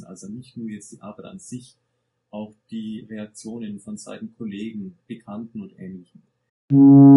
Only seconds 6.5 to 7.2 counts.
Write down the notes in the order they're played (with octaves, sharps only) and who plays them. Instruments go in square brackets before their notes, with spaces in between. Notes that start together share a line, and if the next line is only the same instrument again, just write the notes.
[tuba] C#3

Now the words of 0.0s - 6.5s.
also nicht nur jetzt die Arbeit an sich, auch die Reaktionen von Seiten Kollegen, Bekannten und Ähnlichem,